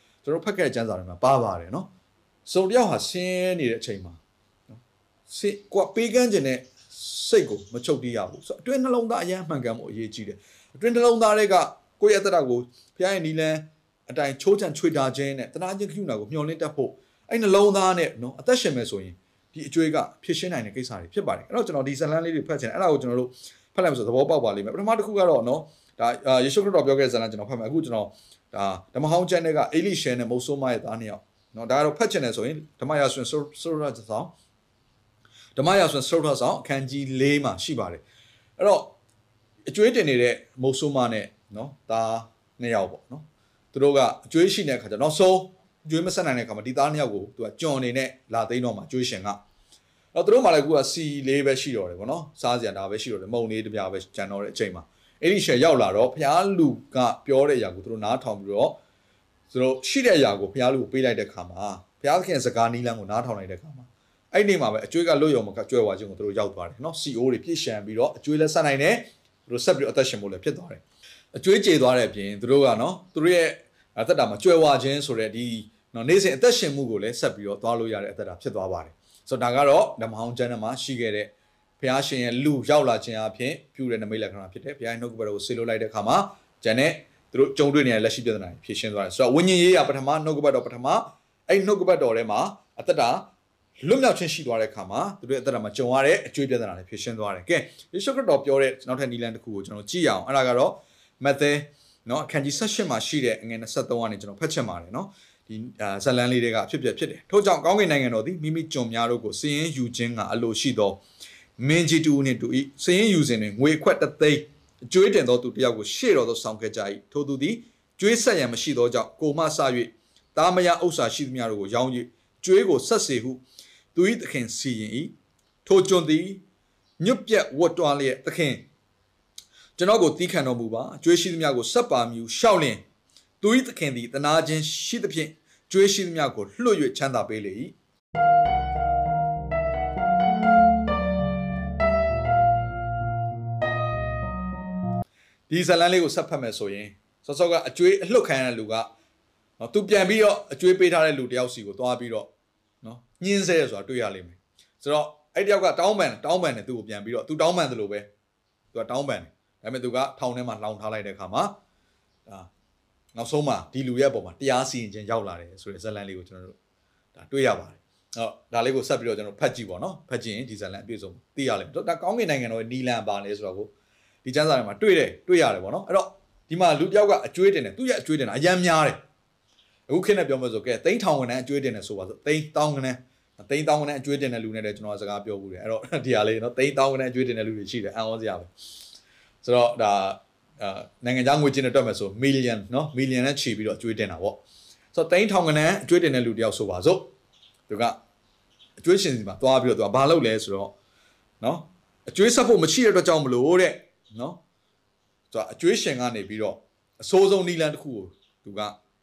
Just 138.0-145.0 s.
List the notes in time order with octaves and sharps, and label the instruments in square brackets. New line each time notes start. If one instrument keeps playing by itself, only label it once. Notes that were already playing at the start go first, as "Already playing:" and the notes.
[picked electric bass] D#3 [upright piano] F5
[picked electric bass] C2 [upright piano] F#5
[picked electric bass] D#3 [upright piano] F5
[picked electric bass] D#3 [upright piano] F5
[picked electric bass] C2
[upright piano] E5
[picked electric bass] D#3
[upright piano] F#5
[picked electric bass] F#3 [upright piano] F5
[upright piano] F#5
[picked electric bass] A3
[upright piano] F5
[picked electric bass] D2
[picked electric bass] F#3 [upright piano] D5
[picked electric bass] C#3
D2
[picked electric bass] G3 [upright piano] E5
[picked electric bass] A#2
[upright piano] F5
[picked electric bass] A#1
A#2
A#2
A#2
[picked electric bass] A#2 [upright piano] D#5
[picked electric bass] C2
F#3
F#3
A#2